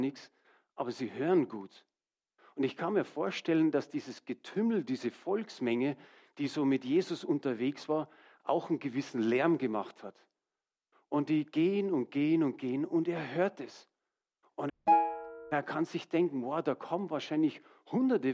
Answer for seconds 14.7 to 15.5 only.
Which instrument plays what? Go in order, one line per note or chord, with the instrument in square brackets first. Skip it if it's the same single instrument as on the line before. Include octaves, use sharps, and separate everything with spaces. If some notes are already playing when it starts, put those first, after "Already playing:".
[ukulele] E4 A#4 G#5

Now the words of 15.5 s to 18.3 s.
er kann sich denken, wow, da kommen wahrscheinlich hunderte